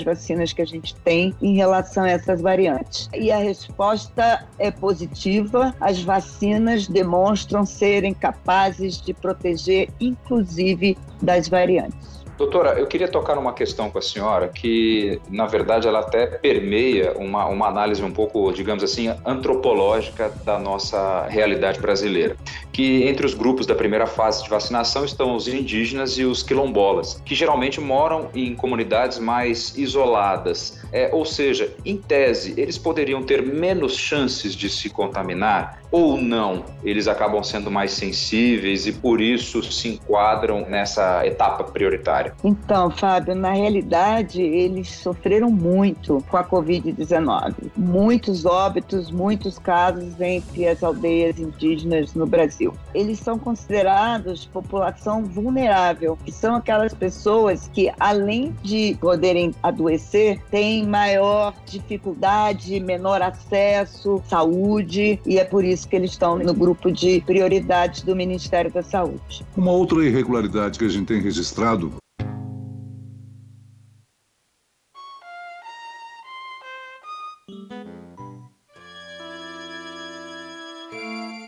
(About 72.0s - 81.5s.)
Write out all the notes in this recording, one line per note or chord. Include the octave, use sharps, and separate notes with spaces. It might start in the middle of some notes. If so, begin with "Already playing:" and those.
G#2 C3
C#6
F5
A#5
C6
C5
D#6
G3 A3
G#3 B3
F2
G2 B2 B5
F2 D5 G#6
E4
A3 F5 D7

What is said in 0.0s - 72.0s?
vacinas que a gente tem em relação a essas variantes. E a resposta é positiva. As vacinas demonstram serem capazes de proteger, inclusive, das variantes. Doutora, eu queria tocar numa questão com a senhora que, na verdade, ela até permeia uma, uma análise um pouco, digamos assim, antropológica da nossa realidade brasileira. Que entre os grupos da primeira fase de vacinação estão os indígenas e os quilombolas, que geralmente moram em comunidades mais isoladas. É, ou seja, em tese, eles poderiam ter menos chances de se contaminar ou não? Eles acabam sendo mais sensíveis e por isso se enquadram nessa etapa prioritária. Então, Fábio, na realidade, eles sofreram muito com a Covid-19. Muitos óbitos, muitos casos entre as aldeias indígenas no Brasil. Eles são considerados população vulnerável, que são aquelas pessoas que, além de poderem adoecer, têm maior dificuldade, menor acesso, saúde, e é por isso que eles estão no grupo de prioridades do Ministério da Saúde. Uma outra irregularidade que a gente tem registrado